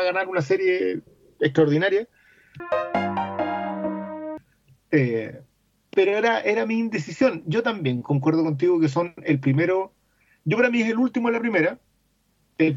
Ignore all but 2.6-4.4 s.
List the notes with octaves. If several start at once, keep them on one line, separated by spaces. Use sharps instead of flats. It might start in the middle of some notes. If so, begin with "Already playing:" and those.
Already playing: F4
C5 D#5
G2 F5 G#5
G5 A#5
D#4 F5 G#5
D#4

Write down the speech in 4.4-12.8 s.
Eh, pero era, era mi indecisión. Yo también concuerdo contigo que son el primero. Yo para mí es el último la primera, el